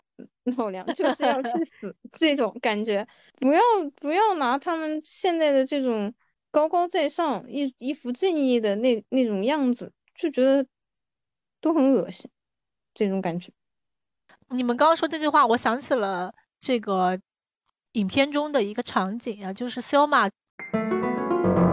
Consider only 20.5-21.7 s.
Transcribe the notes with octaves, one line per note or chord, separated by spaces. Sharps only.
C7
A3
F#4
B3
C#4
F4
F#1
F1